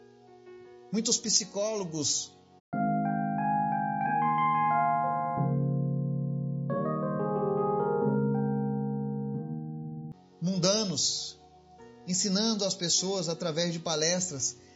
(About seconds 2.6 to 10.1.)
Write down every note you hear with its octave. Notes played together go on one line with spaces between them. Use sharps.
D#3 G#3 C4 F5
G5
G#5
G5
G5
D#3 A#3 G#5
C6
C6
G#5
F5
C5
C#3 F3 A#3
D#3 G3 A#3 C#5
D#5
C5
G#4
G4
G#4
A#4
C#3 G#3 C4 A#4
G5
D#3 A#3